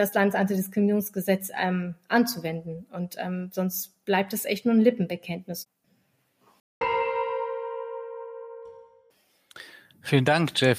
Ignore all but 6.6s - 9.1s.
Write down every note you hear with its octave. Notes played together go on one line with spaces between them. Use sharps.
A#4 C5 A#5 B5 C7 E7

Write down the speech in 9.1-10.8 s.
Vielen Dank, Jeff.